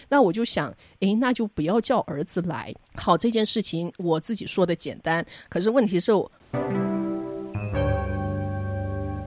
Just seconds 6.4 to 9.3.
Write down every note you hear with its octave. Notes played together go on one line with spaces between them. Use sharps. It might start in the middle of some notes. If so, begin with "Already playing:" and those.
C3 B3 D4
G3 E4
G#2 D#7 E7
D2 G2 C#5 G5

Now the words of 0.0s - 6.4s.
那我就想，诶，那就不要叫儿子来。好，这件事情我自己说的简单，可是问题是